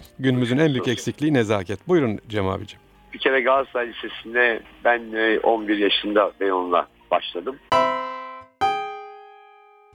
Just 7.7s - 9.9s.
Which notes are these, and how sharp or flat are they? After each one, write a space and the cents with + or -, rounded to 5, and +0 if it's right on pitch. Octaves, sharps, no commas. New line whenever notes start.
C4 -20 E5 +0 B5 +0
G#4 +0 G5 +0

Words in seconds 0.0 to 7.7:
günümüzün en büyük eksikliği nezaket. Buyurun Cem abicim. Bir kere Galatasaray Lisesi'ne ben 11 e, yaşında Beyoğlu'na başladım.